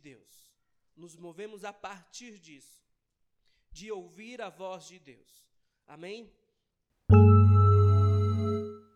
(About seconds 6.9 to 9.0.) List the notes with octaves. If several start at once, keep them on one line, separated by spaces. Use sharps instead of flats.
G2 A3 G#4 E6